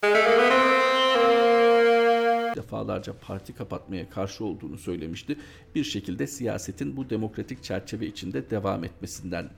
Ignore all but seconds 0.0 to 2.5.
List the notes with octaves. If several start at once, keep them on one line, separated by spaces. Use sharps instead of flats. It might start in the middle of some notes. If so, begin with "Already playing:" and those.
G#3
A3
A#3
B3
C4
A#3